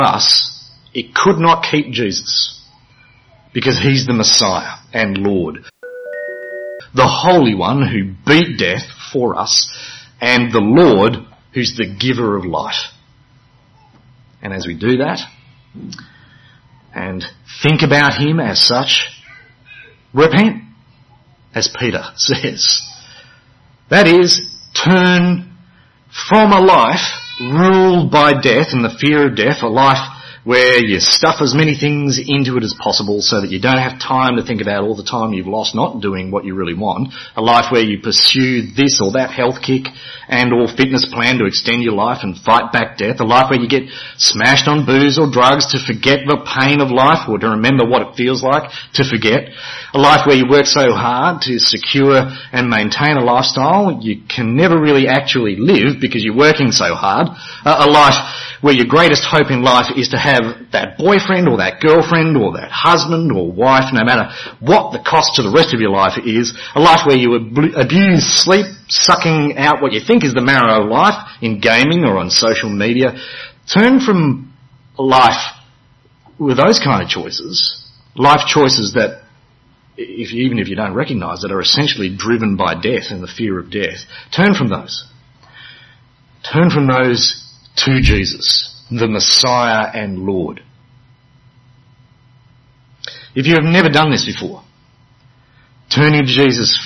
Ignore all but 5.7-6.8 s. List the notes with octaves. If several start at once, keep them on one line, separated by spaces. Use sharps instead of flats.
B4 F#6
D5
A#6
F#4
A#6
D5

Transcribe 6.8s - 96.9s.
the Holy One who beat death for us, and the Lord who's the giver of life. And as we do that, and think about him as such, repent, as Peter says. That is, turn from a life ruled by death and the fear of death, a life where you stuff as many things into it as possible so that you don't have time to think about all the time you've lost not doing what you really want. A life where you pursue this or that health kick and or fitness plan to extend your life and fight back death. A life where you get smashed on booze or drugs to forget the pain of life or to remember what it feels like to forget. A life where you work so hard to secure and maintain a lifestyle you can never really actually live because you're working so hard. a life where your greatest hope in life is to have that boyfriend or that girlfriend or that husband or wife, no matter what the cost to the rest of your life is, a life where you abuse sleep, sucking out what you think is the marrow of life in gaming or on social media. Turn from life with those kind of choices, life choices that if, even if you don't recognise that are essentially driven by death and the fear of death, turn from those. Turn from those to Jesus, the Messiah and Lord. If you have never done this before, turning to Jesus